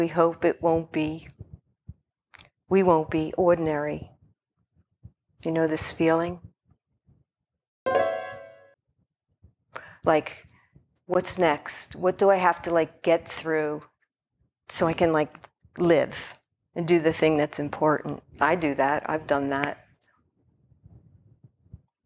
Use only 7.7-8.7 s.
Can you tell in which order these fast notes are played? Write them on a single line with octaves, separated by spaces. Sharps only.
C5 F#5 C#5 E5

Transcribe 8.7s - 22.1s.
Like, what's next? What do I have to like get through so I can like live? and do the thing that's important. I do that. I've done that.